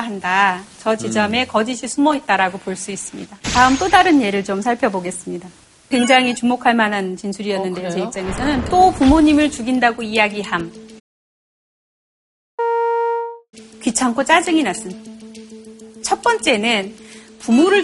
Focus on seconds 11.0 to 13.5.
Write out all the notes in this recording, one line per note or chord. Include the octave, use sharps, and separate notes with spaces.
A#4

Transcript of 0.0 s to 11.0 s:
한다. 저 지점에 거짓이 숨어 있다라고 볼수 있습니다. 다음 또 다른 예를 좀 살펴보겠습니다. 굉장히 주목할 만한 진술이었는데 어, 제? 입장에서는 또 부모님을 죽인다고 이야기함.